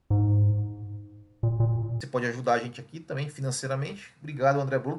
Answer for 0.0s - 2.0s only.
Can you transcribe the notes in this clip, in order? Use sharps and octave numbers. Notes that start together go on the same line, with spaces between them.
G#2
A#2
A#2